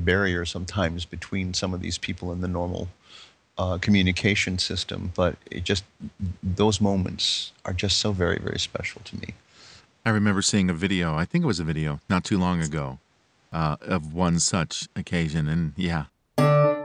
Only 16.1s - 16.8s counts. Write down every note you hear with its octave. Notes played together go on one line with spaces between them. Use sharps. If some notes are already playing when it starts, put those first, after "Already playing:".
D3 D4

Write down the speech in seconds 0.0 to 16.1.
barrier sometimes between some of these people and the normal uh, communication system but it just those moments are just so very very special to me I remember seeing a video. I think it was a video not too long ago uh, of one such occasion, and yeah,